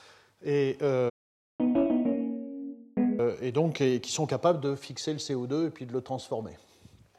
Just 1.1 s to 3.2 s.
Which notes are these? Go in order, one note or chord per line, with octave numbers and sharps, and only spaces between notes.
B3 D#4
C#4 E4
B3 D#4
A#3 C#4
G#3 B3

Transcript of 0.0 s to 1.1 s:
et,